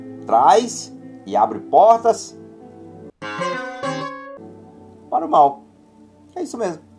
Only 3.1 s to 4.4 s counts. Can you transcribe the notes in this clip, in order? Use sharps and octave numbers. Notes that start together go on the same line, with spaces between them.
G#2
F3 C5
B3
D#2 C4 C#5
C#5